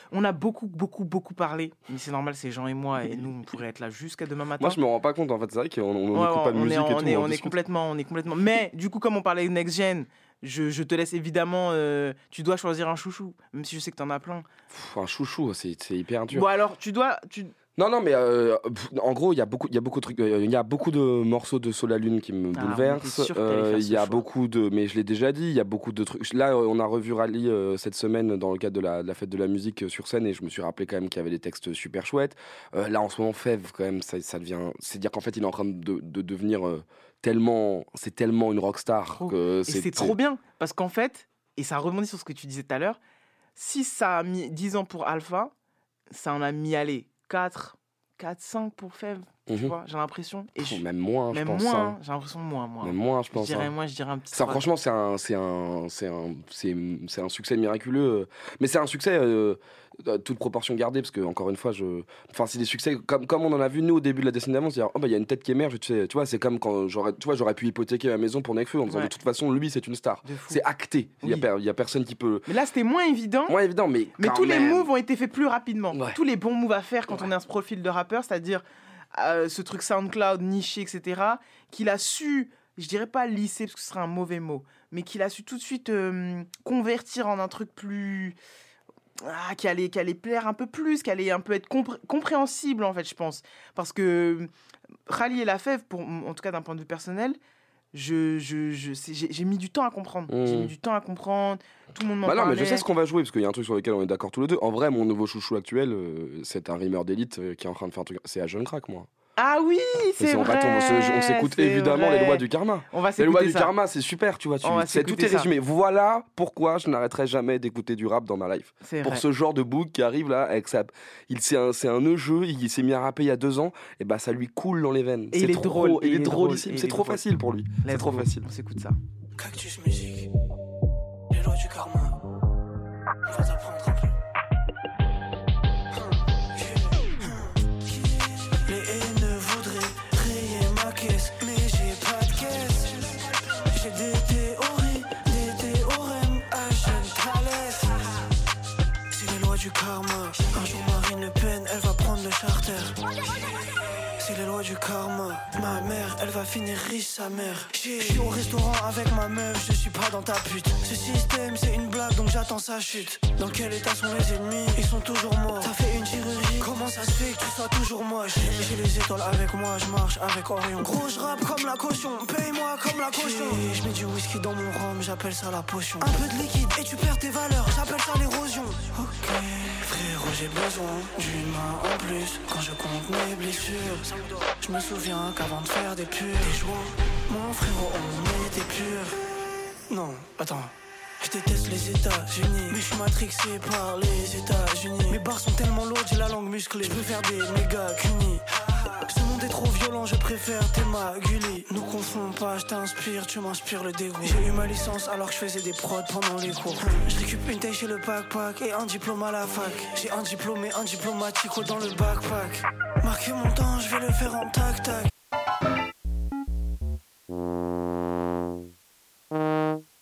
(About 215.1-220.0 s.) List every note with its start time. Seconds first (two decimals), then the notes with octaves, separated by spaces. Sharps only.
215.32 D5 F5 A5 B5
215.47 F#5 G#5 B5 C6 E6
215.61 A1 F2 C4 D#5 E6
215.76 A5 B6 D7 F7
216.05 A#1
216.32 C#4
216.48 A#1
216.81 D2
217.30 F2
219.31 D#3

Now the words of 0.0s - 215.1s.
On a beaucoup, beaucoup, beaucoup parlé, mais c'est normal, c'est Jean et moi, et nous, on pourrait être là jusqu'à demain matin. Moi je me rends pas compte en fait, c'est vrai qu'on on, on Ouais, pas de on musique est, et on tout. est, on on est complètement, on est complètement. Mais du coup, comme on parlait de next gen, je, je te laisse évidemment. euh, tu dois choisir un chouchou, même si je sais que t'en as plein. Pff, un chouchou, c'est c'est hyper dur. Bon alors, tu dois, tu. Non, non, mais euh, pff, en gros, il y a beaucoup, il y a beaucoup de trucs. euh, Il y a beaucoup de morceaux de Sola Lune qui me Ah, on bouleversent. était sûr que t'allais Euh, Il y a choix. beaucoup de, mais je l'ai déjà dit, il y a beaucoup de trucs. Là, euh, on a revu Rally euh, cette semaine dans le cadre de la, de la fête de la musique euh, sur scène et je me suis rappelé quand même qu'il y avait des textes super chouettes. Euh, là, en ce moment, Fève, quand même, ça, ça devient. C'est dire qu'en fait, il est en train de, de devenir euh, tellement, c'est tellement une rockstar que Et c'est trop bien parce qu'en fait, et ça rebondit sur ce que tu disais tout à l'heure. Si ça a mis 10 ans pour Alpha, ça en a mis aller 4, 4, 5 pour Tu Mhm. vois, j'ai l'impression. Et je- Même moins, je pense. moins, hein. j'ai l'impression moins, moi. Même moins, je pense. Je dirais, hein. moi, je dirais un petit. Ça, trois. franchement, c'est un, c'est un, c'est un, c'est, un succès miraculeux. euh. Mais c'est un succès, euh, toute proportion gardée, parce que encore une fois, je, enfin, c'est des succès comme, comme on en a vu nous au début de la décennie d'avant, c'est-à-dire, oh bah il y a une tête qui émerge, tu sais, tu vois, c'est comme quand j'aurais, tu vois, j'aurais pu hypothéquer ma maison pour Nekfeu en disant Ouais. de toute façon, lui, c'est une star. C'est acté. Il y a, Oui. y a personne qui peut. Mais là, c'était moins évident. Moins évident, mais. Mais tous les moves ont été faits plus rapidement. Ouais. Tous les bons moves à faire quand on est à ce profil de rappeur, c'est-à-dire euh, ce truc SoundCloud niché, etc., qu'il a su, je dirais pas lisser parce que ce serait un mauvais mot, mais qu'il a su tout de suite euh, convertir en un truc plus. Ah, qui allait, qui allait plaire un peu plus, qui allait un peu être compré- compréhensible en fait, je pense. Parce que Rally et la Fève, pour, en tout cas d'un point de vue personnel, je, je, je, j'ai mis du temps à comprendre. J'ai Mmh. mis du temps à comprendre. Tout le monde m'en Bah non, mais je sais ce qu'on va jouer, parce qu'il y a un truc sur lequel on est d'accord tous les deux. En vrai, mon nouveau chouchou actuel, euh, c'est un rimeur d'élite euh, qui est en train de faire un truc. C'est à Jeune Crack, moi. Ah oui, c'est vrai. on s'écoute évidemment vrai. les lois du karma. On va Les lois du karma, c'est super, tu vois. Tu, c'est tout est ça. résumé. Voilà pourquoi je n'arrêterai jamais d'écouter du rap dans ma life. C'est Pour vrai. ce genre de book qui arrive là, avec sa, il c'est un, c'est un nœud jeu. Il s'est mis à rapper il y a deux ans, et bah ça lui coule dans les veines. Et C'est il est trop- drôle, Il et est il est drôlissime. drôle, C'est trop drôle. facile pour lui. C'est trop facile. On s'écoute ça. Cactus musique, les lois du karma. On va charter. C'est les lois du karma. Ma mère, elle va finir riche, sa mère. Je suis au restaurant avec ma meuf, je suis pas dans ta pute. Ce système, c'est une blague, donc j'attends sa chute. Dans quel état sont les ennemis? Ils sont toujours morts. T'as fait une chirurgie? Comment ça se fait que tu sois toujours moche J'ai les étoiles avec moi, je marche avec Orion. Gros, je rappe comme la cochon, paye-moi comme la cochon. Je mets du whisky dans mon rhum, j'appelle ça la potion. Un peu de liquide et tu perds tes valeurs, j'appelle ça l'érosion. Ok, frérot, j'ai besoin d'une main en plus quand je compte mes blessures. Je me souviens qu'avant de faire des purs, des mon frérot, on était purs. Non, attends. Je déteste les États-Unis, mais je suis matrixé par les États-Unis. Mes barres sont tellement lourdes, j'ai la langue musclée. Je peux faire des méga cunis. Ce monde est trop violent, je préfère tes maguli. Nous confond pas, je t'inspire, tu m'inspires le dégoût. J'ai eu ma licence alors que je faisais des prods pendant les cours. Je récupère une taille chez le backpack et un diplôme à la fac. J'ai un diplôme et un diplomatico dans le backpack. Marquer mon temps, je vais le faire en tac-tac.